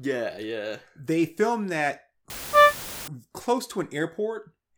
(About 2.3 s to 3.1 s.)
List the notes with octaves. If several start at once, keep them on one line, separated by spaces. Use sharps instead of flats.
D5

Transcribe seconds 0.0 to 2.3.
Yeah, yeah. they filmed that